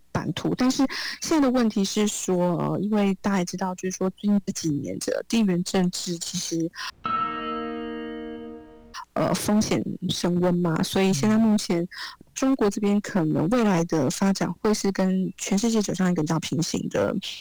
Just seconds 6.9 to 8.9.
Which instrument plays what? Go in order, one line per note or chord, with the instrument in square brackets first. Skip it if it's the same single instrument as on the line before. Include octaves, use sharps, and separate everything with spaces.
[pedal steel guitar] A#3 D#4 E6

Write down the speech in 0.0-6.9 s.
版图，但是现在的问题是说，呃，因为大家也知道，就是说最近这几年的地缘政治其实